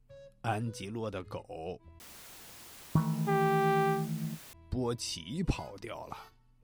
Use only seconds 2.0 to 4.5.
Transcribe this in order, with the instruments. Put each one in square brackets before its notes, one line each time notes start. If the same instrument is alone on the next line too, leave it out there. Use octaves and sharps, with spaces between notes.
[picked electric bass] D#3 E3 A3
[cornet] G4